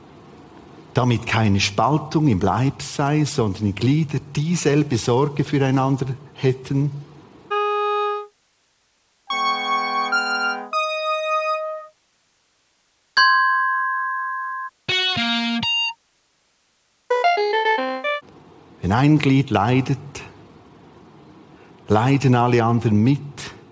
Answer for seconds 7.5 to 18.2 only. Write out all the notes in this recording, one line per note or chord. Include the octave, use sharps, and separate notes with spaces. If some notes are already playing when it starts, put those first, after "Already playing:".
G#4
G#3 B3 G5 C#6
F6
D#5 D#6
C6 G6 G#6
F#4 F#5
A#3
A#5
B4
F5
G#4
A4
A4
C4
D5